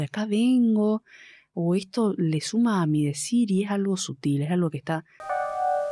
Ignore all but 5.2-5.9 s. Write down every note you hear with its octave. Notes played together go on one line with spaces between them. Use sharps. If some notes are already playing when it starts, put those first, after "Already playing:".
Already playing: D#5 G5
D5 F#5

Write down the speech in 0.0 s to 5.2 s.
de acá vengo, o esto le suma a mi decir y es algo sutil, es algo que está